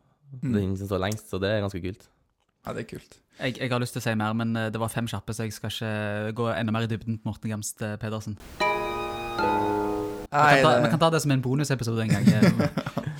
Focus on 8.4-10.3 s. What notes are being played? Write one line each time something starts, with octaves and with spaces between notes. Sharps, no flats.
A#2 G#4 D#5 B5 D#6 D7
G#2 B4 A5 F6 F#6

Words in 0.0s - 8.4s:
Den som står lengst, så det er ganske kult. Ja, det er kult. Jeg, jeg har lyst til å si mer, men eh, det var fem kjappe, så jeg skal ikke gå enda mer i dybden på Morten Gamst eh, Pedersen.